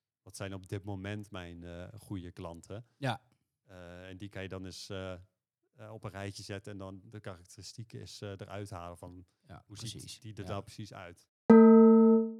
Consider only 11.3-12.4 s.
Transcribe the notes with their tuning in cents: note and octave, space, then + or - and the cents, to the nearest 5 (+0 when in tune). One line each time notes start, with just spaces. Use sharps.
A3 +30 A4 +45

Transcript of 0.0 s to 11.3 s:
wat zijn op dit moment mijn goede klanten. Ja, en die kan je dan eens op een rijtje zetten en dan de karakteristieken is eruit halen van ja hoe precies. ziet die er Ja. nou precies uit.